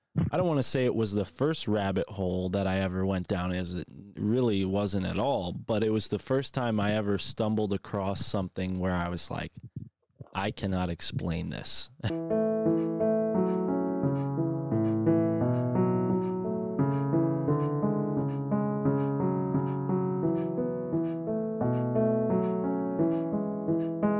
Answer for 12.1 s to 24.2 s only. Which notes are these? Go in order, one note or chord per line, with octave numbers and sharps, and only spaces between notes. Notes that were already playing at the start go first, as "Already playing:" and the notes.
Already playing: E3
A3
E3
A3
F#3
C#4
C#3
E3
A2
E3
B2
F#3
F#3
A3
C#3
E3
D3
G#3
C#3
G#3
C#3
F#3
C#3
F#3
E3
B3
E3
A3
B2
A3
F#3
C#4
E3
G#3
E3
G#3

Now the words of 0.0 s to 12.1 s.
I don't want to say it was the first rabbit hole that I ever went down as it really wasn't at all, but it was the first time I ever stumbled across something where I was like, I cannot explain this.